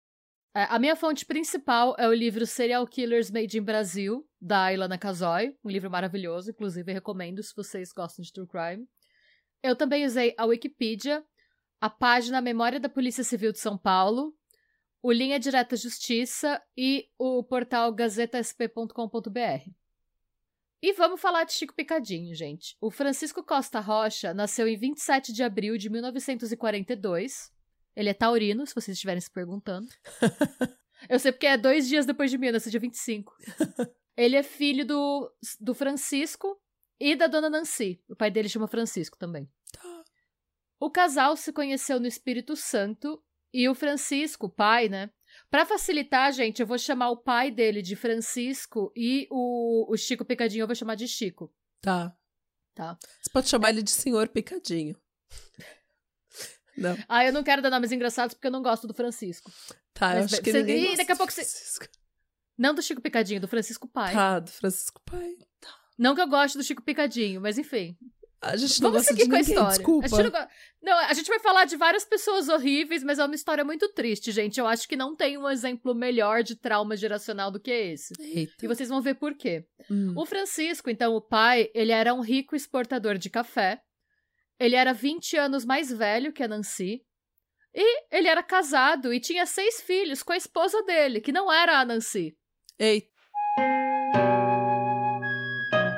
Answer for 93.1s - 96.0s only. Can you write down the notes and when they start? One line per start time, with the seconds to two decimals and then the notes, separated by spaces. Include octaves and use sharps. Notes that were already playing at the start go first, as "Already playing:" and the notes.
93.35 G#5
93.57 C4
94.14 B2 G3
95.22 G#6
95.72 B1 D#5